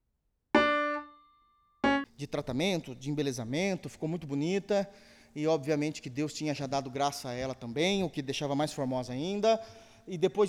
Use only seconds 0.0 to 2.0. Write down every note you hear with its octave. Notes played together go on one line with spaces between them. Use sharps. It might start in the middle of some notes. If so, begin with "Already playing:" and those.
D4
C#4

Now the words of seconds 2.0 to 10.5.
de tratamento, de embelezamento, ficou muito bonita, e obviamente que Deus tinha já dado graça a ela também, o que deixava mais formosa ainda. E depois